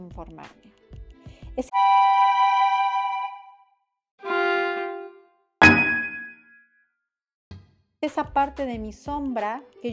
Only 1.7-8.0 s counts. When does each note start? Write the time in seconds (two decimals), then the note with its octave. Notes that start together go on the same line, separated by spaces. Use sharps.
1.72 G5 B5
4.22 F4 G4
5.62 G#6 D#7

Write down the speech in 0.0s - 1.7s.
informarme. Es